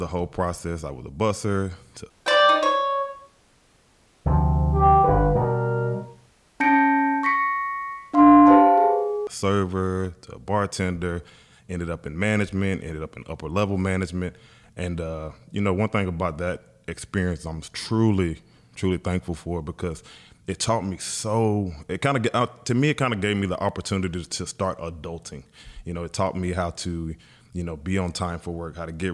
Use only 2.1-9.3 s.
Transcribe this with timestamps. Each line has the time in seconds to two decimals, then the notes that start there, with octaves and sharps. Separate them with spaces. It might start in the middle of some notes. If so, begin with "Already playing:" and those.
2.26 D5 G5
2.49 D#4
2.63 C#5
4.25 D2 C3 F3
4.73 G4
5.04 G1 D3 B4
5.35 B2 G3 A#4
6.60 C#4 A5 G6 A#6 C#7 D7
7.23 C#6 A#6 B6 C#7
8.13 D4 F5 C6
8.46 G4 B4 C5 F5 A5
8.78 G#4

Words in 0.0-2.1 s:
the whole process. I was a busser to